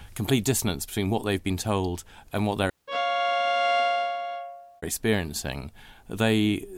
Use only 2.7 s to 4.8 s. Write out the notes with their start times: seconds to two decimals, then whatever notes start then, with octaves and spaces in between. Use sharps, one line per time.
2.89 C#5 F5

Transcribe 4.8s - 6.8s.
experiencing, they